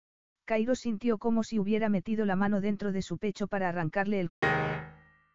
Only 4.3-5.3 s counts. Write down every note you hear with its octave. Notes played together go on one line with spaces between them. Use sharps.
F1 D#2 D#3 G#3 A#6